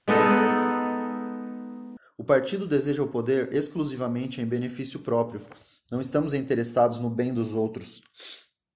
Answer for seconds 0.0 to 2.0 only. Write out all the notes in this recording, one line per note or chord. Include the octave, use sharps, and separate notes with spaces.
G#3 B3 D#4 A4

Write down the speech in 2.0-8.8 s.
o partido deseja o poder exclusivamente em benefício próprio. Não estamos interessados no bem dos outros.